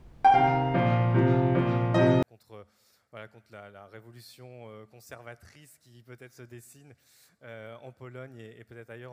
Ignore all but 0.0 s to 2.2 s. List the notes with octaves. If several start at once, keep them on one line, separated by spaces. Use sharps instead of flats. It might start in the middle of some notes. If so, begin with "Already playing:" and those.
G5
C3 D#3 F5
A#2 F3
C3 F3
A#2 F3
C3 F3 D#5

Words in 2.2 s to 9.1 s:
contre contre la, révolution conservatrice qui peut-être se dessine en Pologne et, peut-être ailleurs